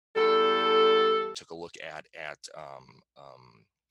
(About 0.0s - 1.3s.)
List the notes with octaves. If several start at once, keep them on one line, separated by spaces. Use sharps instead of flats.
E2 G3 A4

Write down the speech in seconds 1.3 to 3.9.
took a look at, at um, um,